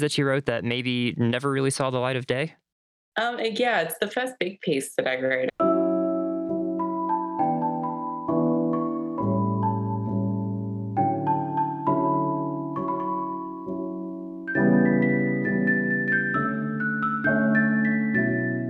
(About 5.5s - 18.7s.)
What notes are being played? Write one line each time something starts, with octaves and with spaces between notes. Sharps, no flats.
F#3 C#4 E4 E6
F#3 C#4 E4
B5
A5
E3 B3 D4 G5
A5
B5
E3 B3 D4 C#6
C#6
A2 G3 C#4 B5
A5
A2 G3 C#4
D3 F#3 C#4 E4 G5
A5
A5
D3 F#3 C#4 E4 B5
F#3 C#4 E4 C#6
B5
C#6
F#3 C#4 E4
G6
C#3 E3 G3 B3 A6
B6
B6
C#3 E3 G3 B3 A6
A6
A6
A6
G6
D3 A3 C#4 E6
F#6
E6
D3 A3 C#4 G6
A6
B6
B2 F#3 C#4 E4 A6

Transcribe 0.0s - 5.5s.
that you wrote that maybe never really saw the light of day? Um, yeah, it's the first big piece that I wrote.